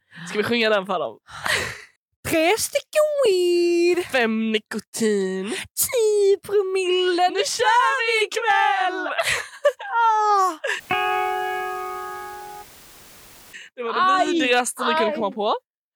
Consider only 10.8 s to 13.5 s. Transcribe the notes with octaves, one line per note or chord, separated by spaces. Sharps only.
F#4 G#4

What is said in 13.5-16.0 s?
Det var det Aj, vidrigaste vi kunde komma på.